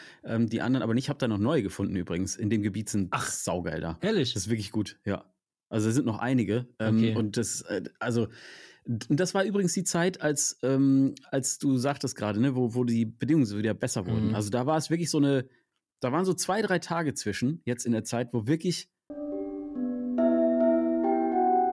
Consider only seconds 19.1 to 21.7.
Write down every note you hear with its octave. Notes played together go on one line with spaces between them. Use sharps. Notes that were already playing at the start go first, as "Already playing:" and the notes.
Already playing: C#4 D4 D5
G4
B3
B3 E4 E5
B3 E4 E5
C#4 G4 G5
F#4 F#5
C#4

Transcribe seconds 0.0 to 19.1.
ähm, die anderen aber nicht. Ich habe da noch neue gefunden übrigens. In dem Gebiet sind Ach. saugeil da. Ehrlich? Das ist wirklich gut, ja. Also es sind noch einige. Ähm, Okay. Und das, äh, also, und das war übrigens die Zeit, als, ähm, als du sagtest gerade, ne, wo, wo die Bedingungen so wieder besser wurden. Mhm. Also da war es wirklich so eine, da waren so zwei, drei Tage zwischen, jetzt in der Zeit, wo wirklich